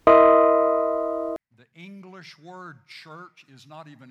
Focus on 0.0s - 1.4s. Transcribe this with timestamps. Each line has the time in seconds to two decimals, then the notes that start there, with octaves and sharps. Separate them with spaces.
0.07 E4 A#4 D#5 E5 C6 D#6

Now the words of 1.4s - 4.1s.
the English word church, is not even